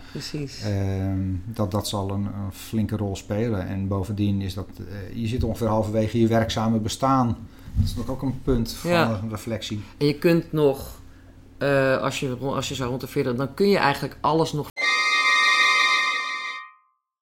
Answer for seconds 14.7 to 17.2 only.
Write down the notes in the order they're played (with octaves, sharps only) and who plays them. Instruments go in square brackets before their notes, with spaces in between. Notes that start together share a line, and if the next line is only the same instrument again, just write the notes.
[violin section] C6 D6 D#6 A#6 C7